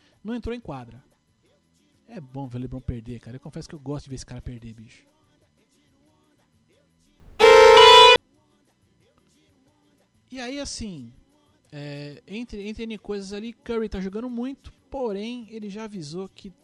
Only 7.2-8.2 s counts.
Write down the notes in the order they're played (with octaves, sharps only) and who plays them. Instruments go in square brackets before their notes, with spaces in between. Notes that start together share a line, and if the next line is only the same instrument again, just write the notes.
[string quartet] A4 A#4 C5
[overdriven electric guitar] B4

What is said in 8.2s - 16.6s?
E aí, assim, é, entre, entre N coisas ali, Curry tá jogando muito, porém ele já avisou que